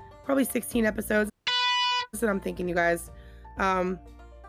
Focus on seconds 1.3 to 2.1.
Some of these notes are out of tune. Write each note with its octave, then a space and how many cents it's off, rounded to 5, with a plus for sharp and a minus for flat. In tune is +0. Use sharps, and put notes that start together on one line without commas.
B4 +0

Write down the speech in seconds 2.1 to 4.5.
That's what I'm thinking, you guys. Um,